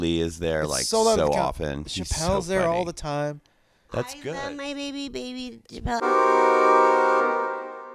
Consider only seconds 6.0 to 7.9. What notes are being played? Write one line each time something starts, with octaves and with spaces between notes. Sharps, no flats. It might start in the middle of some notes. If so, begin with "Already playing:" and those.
B3 D#4 F#4 G4 A#4 C5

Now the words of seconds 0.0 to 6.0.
Lee is there It's like so often. He's Chappelle's so there all the time. That's I good. love my baby baby Chappelle.